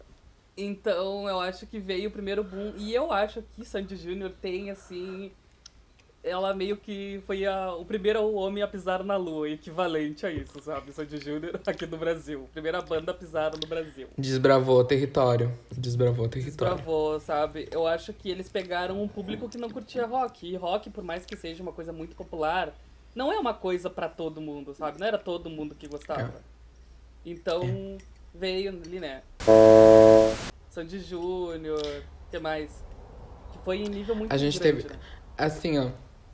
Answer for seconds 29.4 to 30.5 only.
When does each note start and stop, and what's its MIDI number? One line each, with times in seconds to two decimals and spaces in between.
29.47 30.30 45